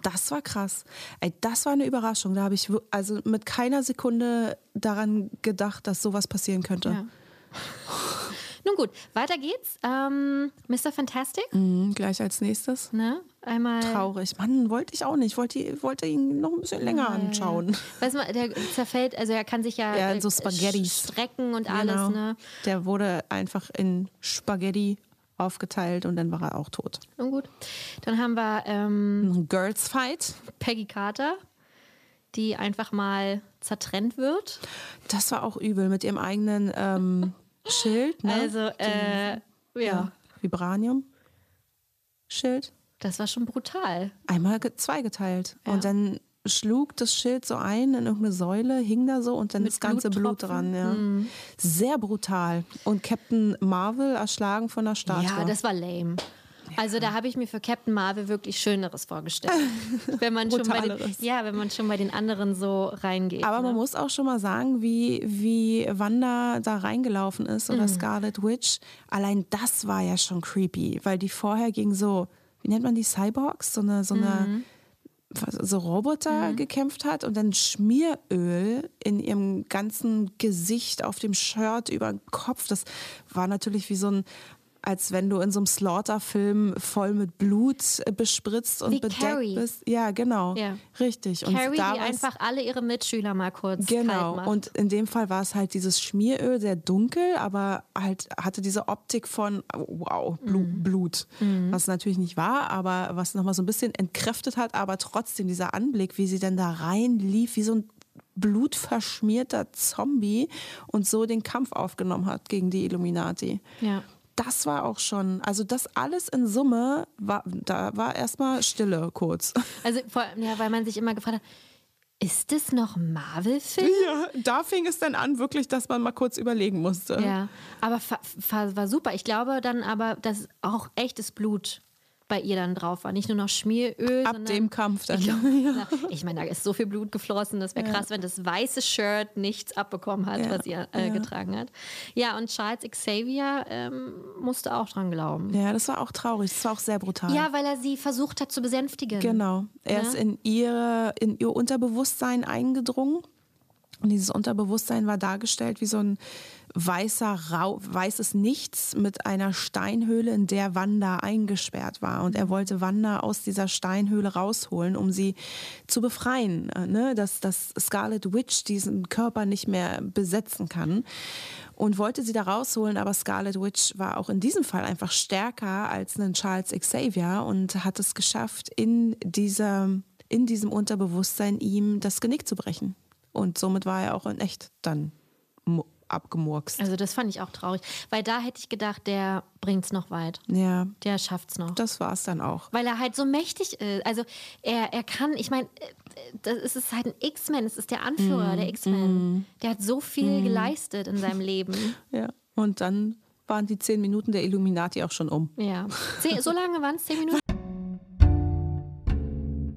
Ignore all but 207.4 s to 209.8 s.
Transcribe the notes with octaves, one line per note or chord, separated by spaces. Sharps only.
F#3
F2 D3
D2 C#3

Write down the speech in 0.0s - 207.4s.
Das war krass. Ey, das war eine Überraschung. Da habe ich also mit keiner Sekunde daran gedacht, dass sowas passieren könnte. Ja. Nun gut, weiter geht's. Ähm, Mr. Fantastic. Mhm, gleich als nächstes. Ne? Einmal. Traurig. Mann, wollte ich auch nicht. Wollte, wollte ihn noch ein bisschen länger anschauen. Weißt du, der zerfällt, also er kann sich ja, Ja, in so äh, Spaghettis. strecken und alles, Genau. ne? Der wurde einfach in Spaghetti aufgeteilt und dann war er auch tot. Nun gut. Dann haben wir ähm, Girls Fight. Peggy Carter, die einfach mal zertrennt wird. Das war auch übel mit ihrem eigenen ähm, Schild. Ne? Also, äh, ja, Vibranium. Schild. das war schon brutal. Einmal ge- zweigeteilt. Ja. Und dann schlug das Schild so ein in irgendeine Säule, hing da so und dann Mit das ganze Blut dran. Ja. Mhm. Sehr brutal. Und Captain Marvel erschlagen von der Statue. Ja, das war lame. Also da habe ich mir für Captain Marvel wirklich Schöneres vorgestellt. wenn man schon bei den, ja, wenn man schon bei den anderen so reingeht. Aber ne? man muss auch schon mal sagen, wie, wie Wanda da reingelaufen ist Mhm. oder Scarlet Witch. Allein das war ja schon creepy, weil die vorher gegen so, wie nennt man die Cyborgs? So eine, so eine Mhm. so Roboter gekämpft hat und dann Schmieröl in ihrem ganzen Gesicht auf dem Shirt über den Kopf. Das war natürlich wie so ein als wenn du in so einem Slaughter-Film voll mit Blut äh, bespritzt und Wie bedeckt Carrie. bist. Ja, genau. Ja. Richtig. Und Carrie, da die einfach alle ihre Mitschüler mal kurz Genau, und in dem Fall war es halt dieses Schmieröl, sehr dunkel, aber halt hatte diese Optik von, wow, Blu Mhm. Blut. Was natürlich nicht war, aber was nochmal so ein bisschen entkräftet hat, aber trotzdem dieser Anblick, wie sie dann da reinlief, wie so ein blutverschmierter Zombie und so den Kampf aufgenommen hat gegen die Illuminati. ja. Das war auch schon, also das alles in Summe, war, da war erstmal Stille kurz. Also vor, ja, weil man sich immer gefragt hat, ist das noch Marvel-Film? Ja, da fing es dann an, wirklich, dass man mal kurz überlegen musste. Ja, aber war super. Ich glaube dann aber, dass auch echtes Blut bei ihr dann drauf war. Nicht nur noch Schmieröl. Ab dem Kampf dann. Ich, na, ich meine, da ist so viel Blut geflossen. Das wäre krass, wenn das weiße Shirt nichts abbekommen hat, Ja, was sie äh, ja. getragen hat. Ja, und Charles Xavier ähm, musste auch dran glauben. Ja, das war auch traurig. Das war auch sehr brutal. Ja, weil er sie versucht hat zu besänftigen. Genau. Er Ne? ist in, ihre, in ihr Unterbewusstsein eingedrungen. Und dieses Unterbewusstsein war dargestellt wie so ein weißer Rau weißes Nichts mit einer Steinhöhle, in der Wanda eingesperrt war. Und er wollte Wanda aus dieser Steinhöhle rausholen, um sie zu befreien. äh, Ne? Dass, dass Scarlet Witch diesen Körper nicht mehr besetzen kann. Und wollte sie da rausholen, aber Scarlet Witch war auch in diesem Fall einfach stärker als ein Charles Xavier und hat es geschafft, in, dieser, in diesem Unterbewusstsein ihm das Genick zu brechen. Und somit war er auch in echt dann abgemurkst. Also das fand ich auch traurig. Weil da hätte ich gedacht, der bringt's noch weit. Ja, Der schafft's noch. das war es dann auch. Weil er halt so mächtig ist. Also er, er kann, ich meine, das ist es halt ein X-Men, es ist der Anführer Mhm. der X-Men. Der hat so viel geleistet in seinem Leben. Ja. Und dann waren die zehn Minuten der Illuminati auch schon um. Ja. So lange waren es, zehn Minuten?